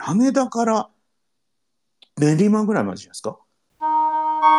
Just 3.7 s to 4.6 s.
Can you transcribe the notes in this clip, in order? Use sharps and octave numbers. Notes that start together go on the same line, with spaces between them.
D#4
D#4
D#4 C#6